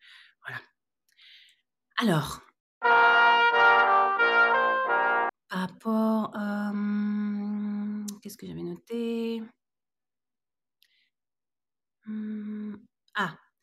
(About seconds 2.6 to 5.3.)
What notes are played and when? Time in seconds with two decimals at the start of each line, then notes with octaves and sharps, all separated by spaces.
2.83 G2 F3 A#3 A#4
3.50 G2 D3 G3 A#3 A#4
3.84 G4
4.17 A#1 A#2 A#3 A#4
4.52 C5
4.85 A#1 A#2 G3 A#3 A#4